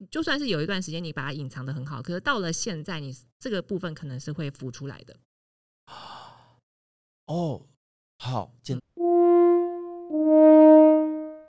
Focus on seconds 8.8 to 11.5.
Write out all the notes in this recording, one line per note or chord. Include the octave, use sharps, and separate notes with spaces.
F4
D#4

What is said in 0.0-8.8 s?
就算是有一段时间你把它隐藏的很好，可是到了现在，你这个部分可能是会浮出来的。哦，好，简嗯。